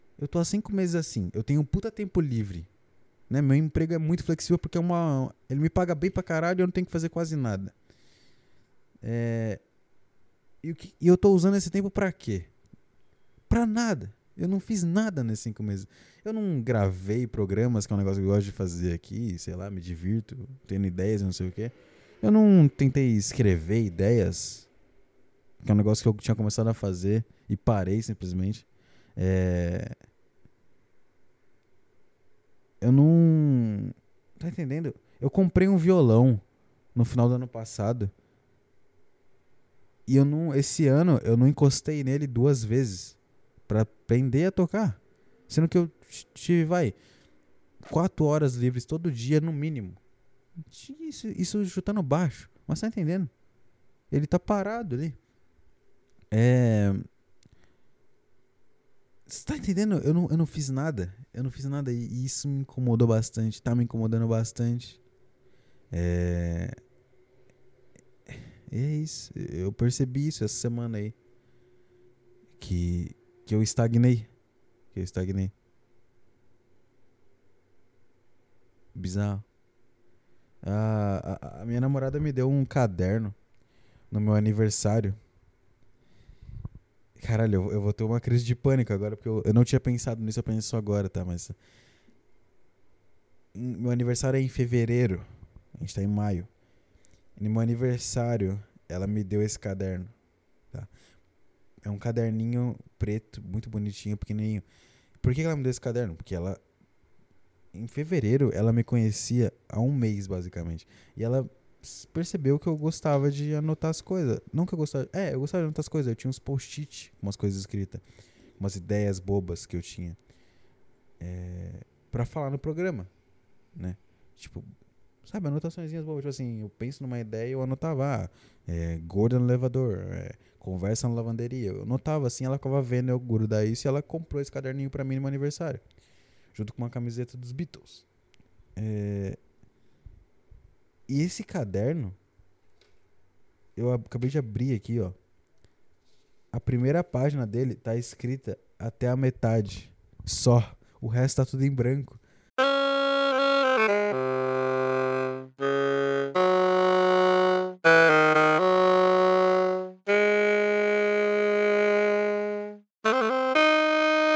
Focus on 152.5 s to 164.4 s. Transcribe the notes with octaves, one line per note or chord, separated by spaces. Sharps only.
C4
C#4
C4
C#4
C4
A3
G#3
C3
C#3
F#3
E3
D#3
D#3
F#3
G#3
A3
C4
A3
C4
D#4